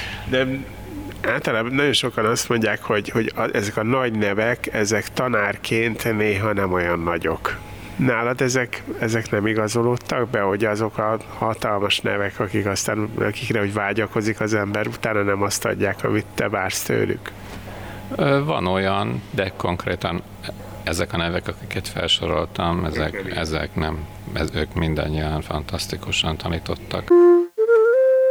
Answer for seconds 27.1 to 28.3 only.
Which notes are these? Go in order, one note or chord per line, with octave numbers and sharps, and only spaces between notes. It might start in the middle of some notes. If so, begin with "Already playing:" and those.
Already playing: F4
A4
A#4
A4
A#4
C5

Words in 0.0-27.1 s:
De általában nagyon sokan azt mondják, hogy, hogy ezek a nagy nevek, ezek tanárként néha nem olyan nagyok. Nálad ezek, ezek nem igazolódtak be, hogy azok a hatalmas nevek, akik aztán, akikre hogy vágyakozik az ember, utána nem azt adják, amit te vársz tőlük? Van olyan, de konkrétan ezek a nevek, akiket felsoroltam, ezek, ezek nem, ez, ők mindannyian fantasztikusan tanítottak.